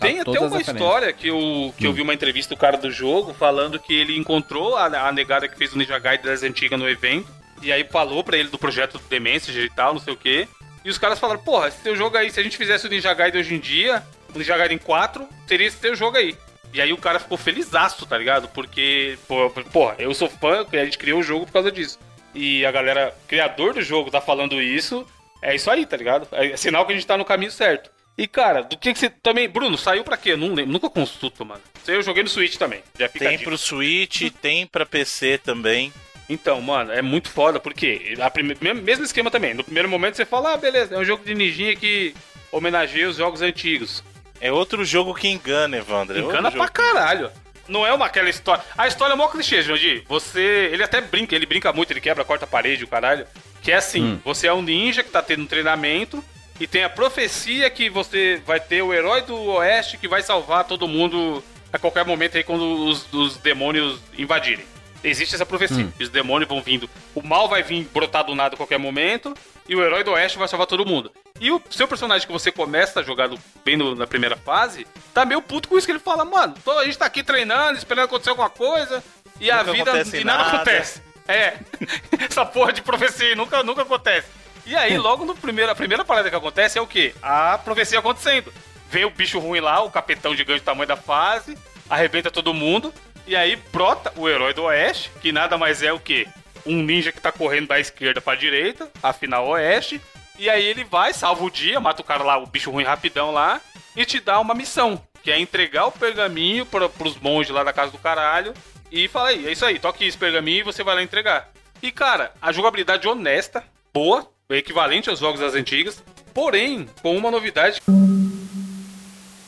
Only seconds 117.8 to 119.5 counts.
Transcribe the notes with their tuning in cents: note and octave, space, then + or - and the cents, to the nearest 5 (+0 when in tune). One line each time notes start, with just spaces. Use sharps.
G3 -30